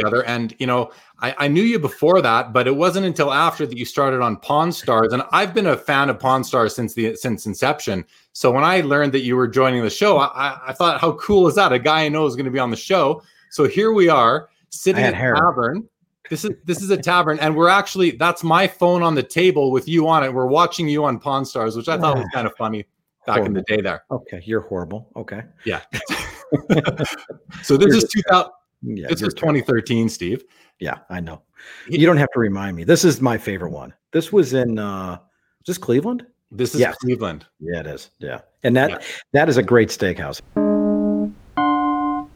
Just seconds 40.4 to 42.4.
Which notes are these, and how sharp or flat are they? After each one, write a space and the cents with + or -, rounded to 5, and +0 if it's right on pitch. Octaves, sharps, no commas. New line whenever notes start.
G#3 +0 D4 +0
D4 +0 F#5 -25 C6 +0